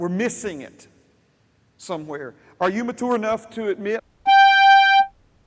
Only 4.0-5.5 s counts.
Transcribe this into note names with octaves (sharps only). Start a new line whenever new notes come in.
G5